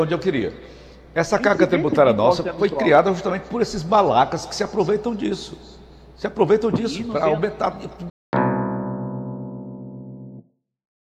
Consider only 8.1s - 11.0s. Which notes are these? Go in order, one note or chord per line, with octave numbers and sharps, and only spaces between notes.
C2 B2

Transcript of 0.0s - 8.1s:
Onde eu queria. Essa carga tributária nossa foi criada justamente por esses balacas que se aproveitam disso. Se aproveitam disso para aumentar.